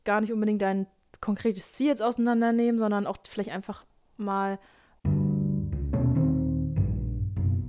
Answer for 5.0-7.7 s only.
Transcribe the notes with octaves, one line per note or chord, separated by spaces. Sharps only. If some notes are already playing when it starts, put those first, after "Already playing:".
D2 G2
C#2
D#2 B2 A3 C#4
D#1 D#3 C4
A#1 G2
F#1 B1